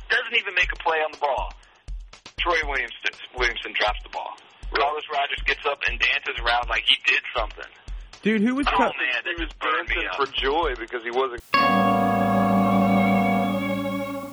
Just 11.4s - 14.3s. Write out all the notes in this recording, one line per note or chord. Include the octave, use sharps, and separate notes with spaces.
A1 G3 A#3 B3 C#4 C#5